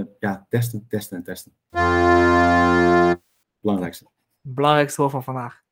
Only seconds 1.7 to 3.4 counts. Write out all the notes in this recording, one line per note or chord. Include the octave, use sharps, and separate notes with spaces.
F2 F4